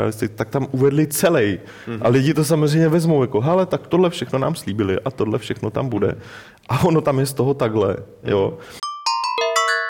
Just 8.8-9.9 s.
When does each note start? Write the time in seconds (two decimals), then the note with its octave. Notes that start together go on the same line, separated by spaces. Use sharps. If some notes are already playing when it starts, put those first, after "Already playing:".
8.83 D6
9.06 A#5 C6
9.24 B5
9.38 A#4 E5
9.56 C#6 E6 B6
9.68 F#6 G#6 A6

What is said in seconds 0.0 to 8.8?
realisticky, tak tam uvedli celý. A lidi to samozřejmě vezmou jako, hele, tak tohle všechno nám slíbili a tohle všechno tam bude. A ono tam je z toho takhle, jo.